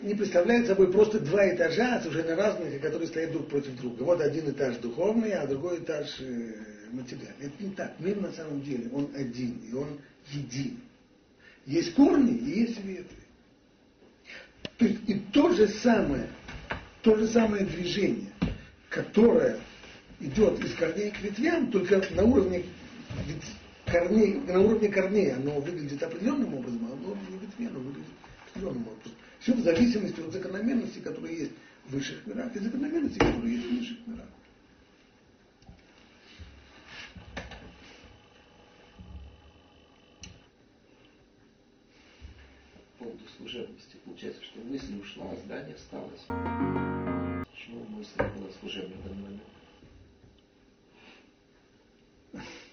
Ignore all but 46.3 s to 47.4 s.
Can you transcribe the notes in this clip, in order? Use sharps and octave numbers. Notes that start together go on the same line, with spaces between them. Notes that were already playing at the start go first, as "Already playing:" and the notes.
Already playing: F2 A#3 A#4
A#3 A#4
C#3 F#3
A#3 A#4
F2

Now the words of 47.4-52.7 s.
Почему мысль была служебной в данный момент?